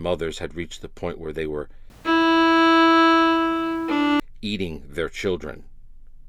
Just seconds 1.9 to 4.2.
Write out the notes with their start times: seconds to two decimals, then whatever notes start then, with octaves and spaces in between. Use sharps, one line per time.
2.05 E4
3.88 D4